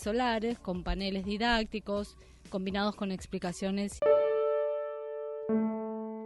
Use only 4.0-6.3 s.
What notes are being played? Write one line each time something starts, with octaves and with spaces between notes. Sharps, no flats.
A4 D5
A3